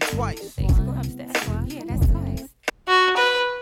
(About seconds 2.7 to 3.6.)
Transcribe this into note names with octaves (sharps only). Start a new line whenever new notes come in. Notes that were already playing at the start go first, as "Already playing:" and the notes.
F#4
B4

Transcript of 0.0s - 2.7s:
twice. Yeah, that's twice.